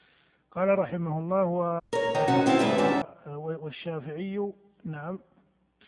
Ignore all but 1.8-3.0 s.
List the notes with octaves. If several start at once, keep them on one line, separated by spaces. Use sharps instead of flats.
A#4 C#5
E2 D#3 C#5 D#5 A#5
F#2 C3 C#4 F#4 F#5
D#3 C4 E4 F4 F5 A5
D2 G#2 G3 B4 E5
E2 D#3 C#4 D4 E5